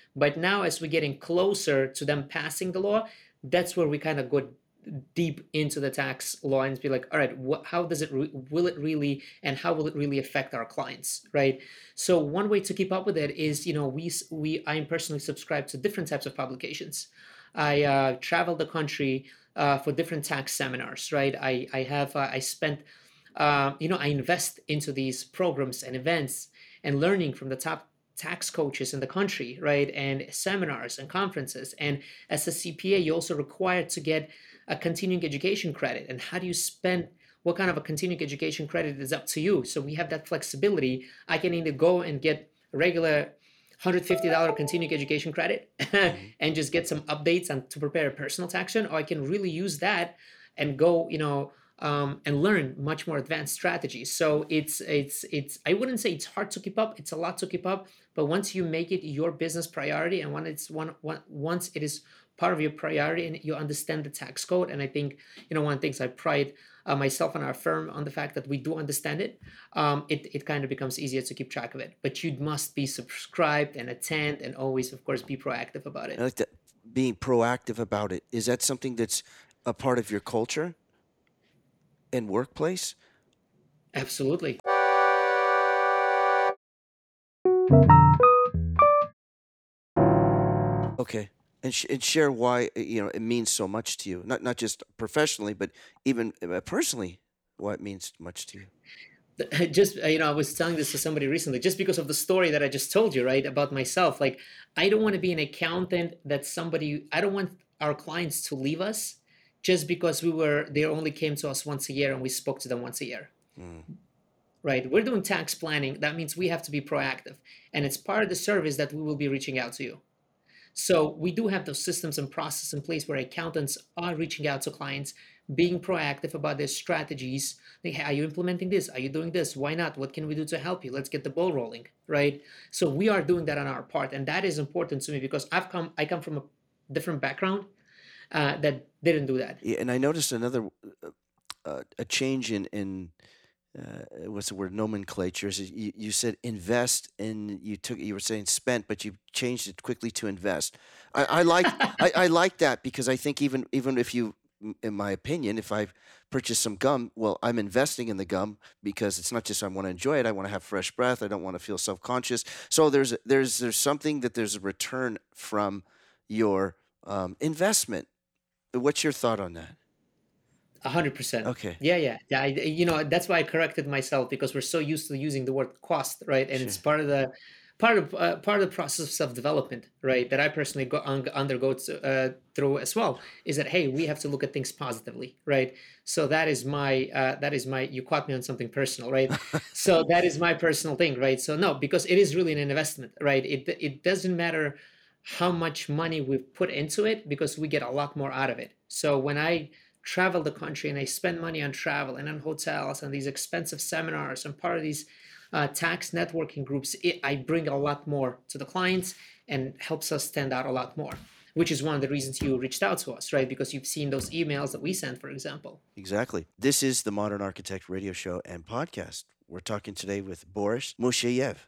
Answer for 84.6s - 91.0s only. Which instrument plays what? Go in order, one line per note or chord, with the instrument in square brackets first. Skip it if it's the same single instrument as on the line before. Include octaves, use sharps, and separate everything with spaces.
[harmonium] G4 B4 C#5 D5 F#5 G5
[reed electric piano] F#4
C2 F2 C#3 B3 A#4 E5
F2 B2 D3 A#5 E6
B4 D#6
E2
D5 D6
[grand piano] A1 A2 D3 F#3 E4 F4